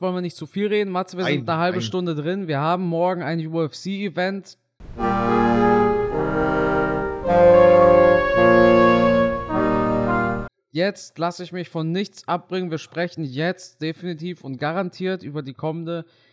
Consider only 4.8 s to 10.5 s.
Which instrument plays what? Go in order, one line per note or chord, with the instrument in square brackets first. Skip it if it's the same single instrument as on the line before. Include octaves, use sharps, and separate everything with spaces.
[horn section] A#2 G3 G4
G#4
G#4
C3 D#3 G3 A#4
G2 F3 C5
C#5
C#5
A#2 F3
A#2 G3 D#4
F4